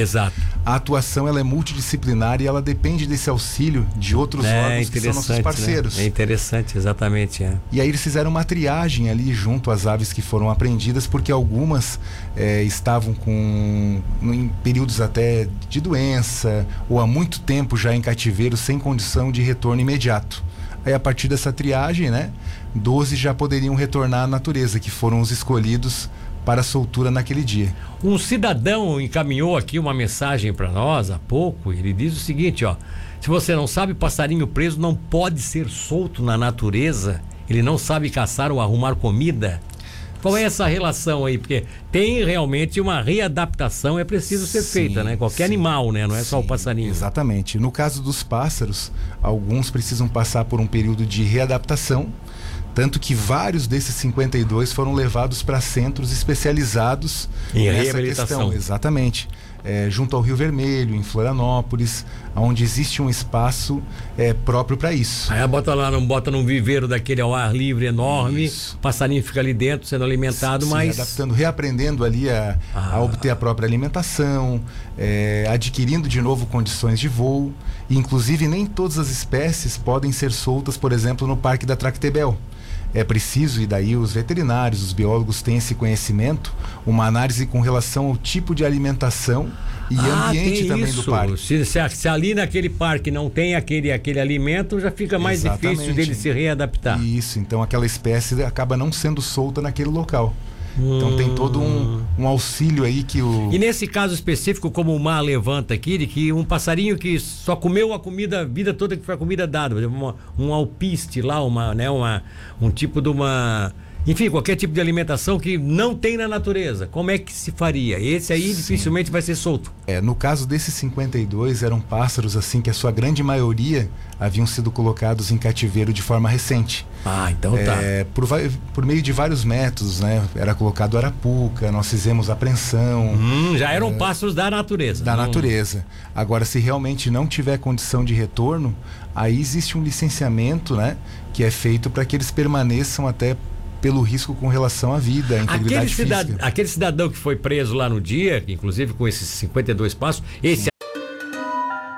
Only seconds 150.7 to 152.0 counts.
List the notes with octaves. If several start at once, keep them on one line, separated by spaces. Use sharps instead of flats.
A#4 D5 D6
D4 C5 F#6
F#6
C4 D#5 B5
G5 F6 A6